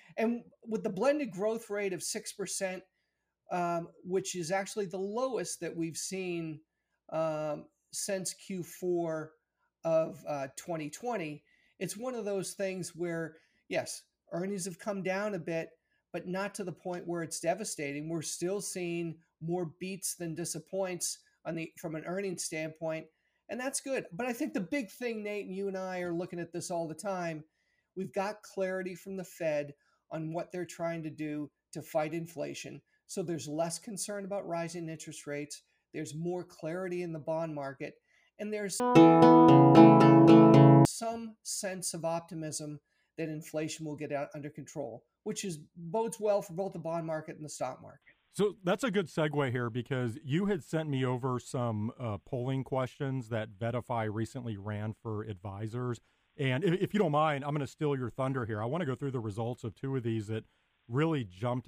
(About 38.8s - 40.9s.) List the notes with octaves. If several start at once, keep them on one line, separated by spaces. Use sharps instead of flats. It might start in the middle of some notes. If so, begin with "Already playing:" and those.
Already playing: B3
E3 A4
B3
C#3
E3 A3
C#3 A4
E3 A3
C#3